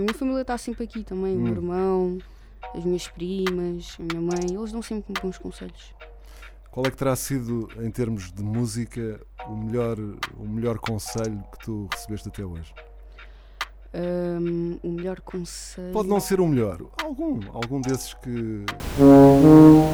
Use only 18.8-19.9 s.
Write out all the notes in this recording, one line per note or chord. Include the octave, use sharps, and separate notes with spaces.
C#3
D#3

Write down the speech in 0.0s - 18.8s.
A minha família está sempre aqui também. O meu Hum. irmão, as minhas primas, a minha mãe, eles dão sempre bons conselhos. Qual é que terá sido, em termos de música, o melhor, o melhor conselho que tu recebeste até hoje? Ahm, o melhor conselho. Pode não ser o melhor, algum, algum desses que,